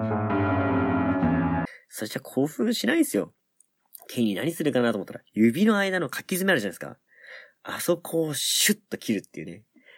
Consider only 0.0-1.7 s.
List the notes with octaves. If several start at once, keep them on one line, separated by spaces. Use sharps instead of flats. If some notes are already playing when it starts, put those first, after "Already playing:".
Already playing: A2
G#2
G2
F#2
F2
F2
F#2
E2
F2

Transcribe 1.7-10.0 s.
それじゃ興奮しないですよ。ケニー何するかなと思ったら、指の間の書き爪あるじゃないですか。あそこをシュッと切るっていうね。